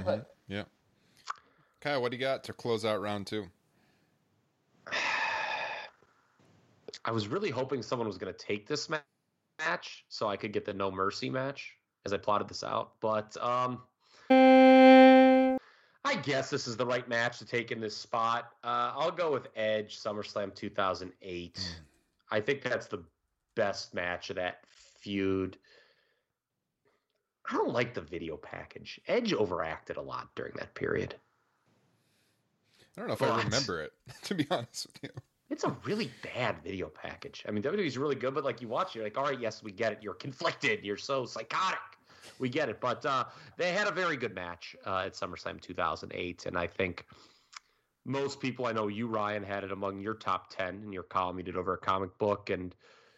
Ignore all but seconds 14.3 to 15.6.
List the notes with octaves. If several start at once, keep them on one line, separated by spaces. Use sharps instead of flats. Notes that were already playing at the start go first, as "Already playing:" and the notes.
Already playing: C4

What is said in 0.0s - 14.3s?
played. Yeah. Kyle, what do you got to close out round two? I was really hoping someone was going to take this match so I could get the No Mercy match as I plotted this out. But um,